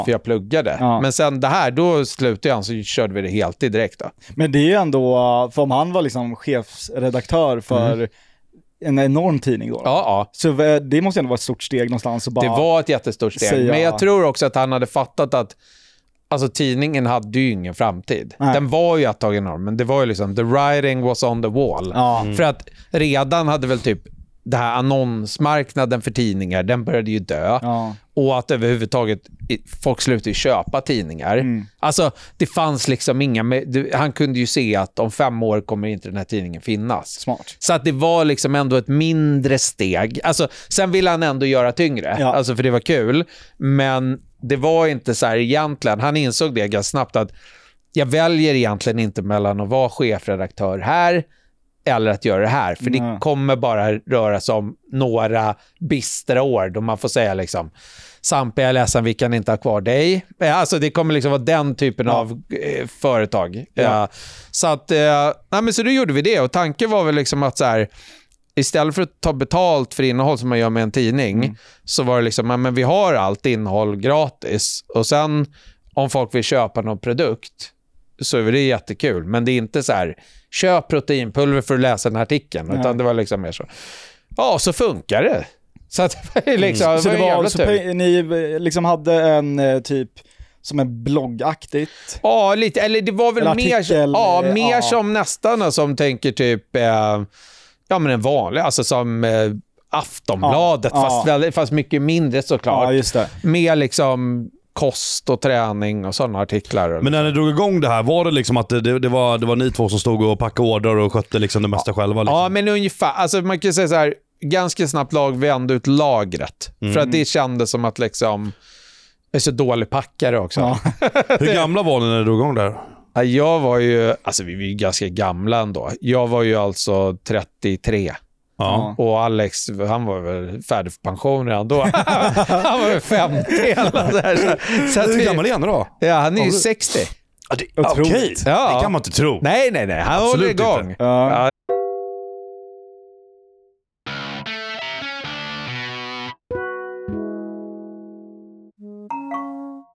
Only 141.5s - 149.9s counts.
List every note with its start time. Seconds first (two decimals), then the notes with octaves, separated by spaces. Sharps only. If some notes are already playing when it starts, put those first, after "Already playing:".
141.69 G4 B4 F5
144.07 C#2
144.47 A3
144.79 E5 A#5
145.02 C#4
145.24 D2 D4
145.68 B2
146.51 F#4 B4
147.08 G#3 E4
148.79 G#3
149.10 C#4 A#5
149.31 F5 C#6